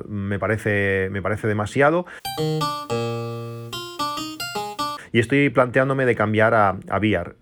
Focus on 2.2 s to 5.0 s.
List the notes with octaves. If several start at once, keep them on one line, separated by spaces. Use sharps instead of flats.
G5
D#3
D4
A#2
F4
D4
D#4
F5
G#3
D4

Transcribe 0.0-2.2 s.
me parece, me parece demasiado